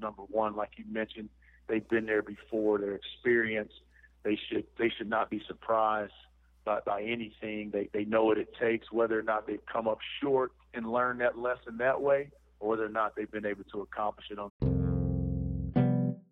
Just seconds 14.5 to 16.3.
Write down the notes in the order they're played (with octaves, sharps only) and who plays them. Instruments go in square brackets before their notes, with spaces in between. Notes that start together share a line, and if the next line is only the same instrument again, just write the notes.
[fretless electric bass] C2 F2
C3 F3 G3 B3